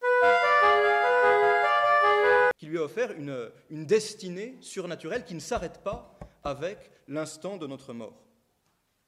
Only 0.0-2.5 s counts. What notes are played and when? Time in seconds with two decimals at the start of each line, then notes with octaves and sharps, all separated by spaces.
0.03 B4
0.22 F5
0.43 D5
0.62 G#4
0.83 F5
1.03 B4
1.22 G#4
1.42 F5
1.63 D5
1.83 D5
2.03 G#4
2.23 B4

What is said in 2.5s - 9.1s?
offert une, une destinée surnaturelle qui ne s'arrête pas avec l'instant de notre mort.